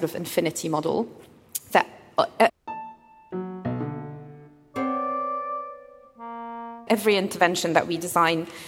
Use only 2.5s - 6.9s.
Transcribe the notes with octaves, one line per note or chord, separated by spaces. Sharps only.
A5
F#3
B1
D3
B3 C4 C#5 D5
A#3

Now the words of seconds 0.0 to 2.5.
of infinity model, Uh,